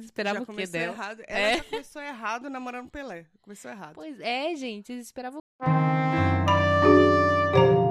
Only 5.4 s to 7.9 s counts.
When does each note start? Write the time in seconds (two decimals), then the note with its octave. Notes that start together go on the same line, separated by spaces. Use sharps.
5.63 D#3 C4 C#4
6.12 F#2 E4
6.48 D5 B5
6.82 D4 F#4 G#4
7.53 B2 D3 F3 G4 C5 A#5